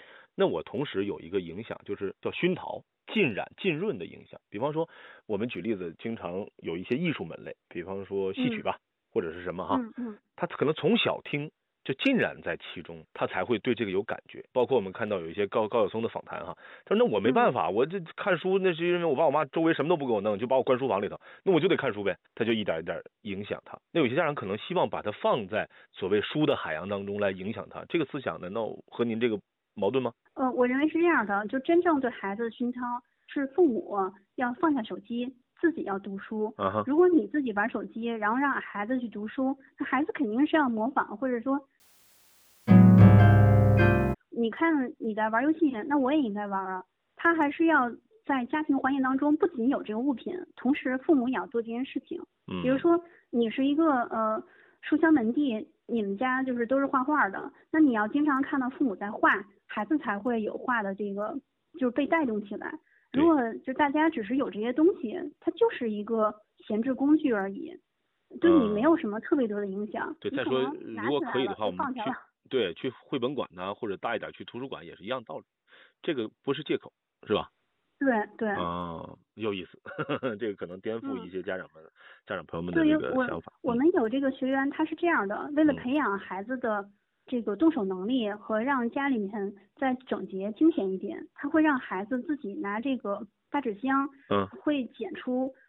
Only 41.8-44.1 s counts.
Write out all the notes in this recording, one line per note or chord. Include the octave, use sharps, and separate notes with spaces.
A2 F#3 G#3 B3
C2 G#2
C5 F5
A3 D4 F4 G6 C7 D#7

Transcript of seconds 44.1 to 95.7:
你看你在玩游戏，那我也应该玩啊。他还是要在家庭环境当中不仅有这个物品，同时父母也要做这件事情。嗯比如说你是一个呃书香门第，你们家就是都是画画的，那你要经常看到父母在画，孩子才会有画的这个就是被带动起来。如果就大家只是有这些东西，它就是一个闲置工具而已，对你没有什么特别多的影响。嗯对，你可再说能拿如果起来了可以的话，我们去就放下了。对去绘本馆呐、或者大一点去图书馆也是一样道理，这个不是借口，是吧？对对。哦，有意思，这个可能颠覆嗯一些家长们、家长朋友们的对于这个想我法。嗯我们有这个学员，他是这样的，为了培养孩子的这个动手能力和让家里面再整洁清闲一点，他会让孩子自己拿这个大纸箱，嗯会剪出